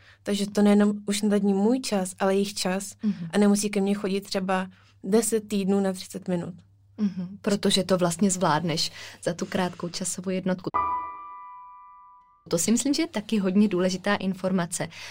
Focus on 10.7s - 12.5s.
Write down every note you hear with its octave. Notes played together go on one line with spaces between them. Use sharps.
B5 D6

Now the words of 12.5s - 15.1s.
To si myslím, že je taky hodně důležitá informace,